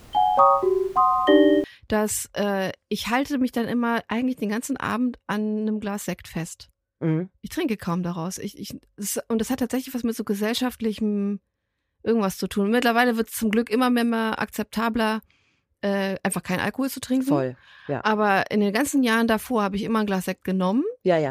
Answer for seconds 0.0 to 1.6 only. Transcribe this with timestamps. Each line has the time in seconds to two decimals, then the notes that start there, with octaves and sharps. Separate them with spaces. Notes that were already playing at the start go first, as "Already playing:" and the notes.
0.13 F#5 G#5 G7
0.37 C#5 G5 A#5 C#6 D#6
0.63 F#4 G4
0.96 F#5 C6 D#6
1.27 D4 D#4 G4 D5 A#6 G7